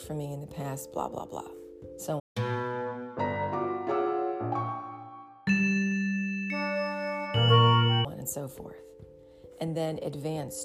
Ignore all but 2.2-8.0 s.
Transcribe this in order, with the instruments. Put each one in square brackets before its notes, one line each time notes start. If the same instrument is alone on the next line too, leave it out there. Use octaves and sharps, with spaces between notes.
[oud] B2
[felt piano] G1 B3 D4 A#5 B6
F4 F#4 D6
F4 G#4 C#5 F#5 D6 E6
A#1
G5 C#6
[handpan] G3 [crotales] A6 E7
[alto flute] D4 [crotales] C#7
[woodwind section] G2 E3 A#3 [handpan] A#2 [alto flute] A#4 [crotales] F#7
[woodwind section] A#4 [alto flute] C#6
[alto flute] G5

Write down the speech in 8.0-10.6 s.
on and so forth. And then advance